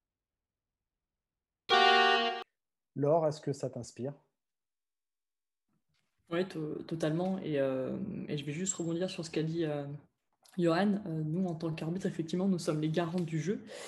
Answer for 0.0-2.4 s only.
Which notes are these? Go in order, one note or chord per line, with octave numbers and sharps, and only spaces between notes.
F#4 G4 A#4 F5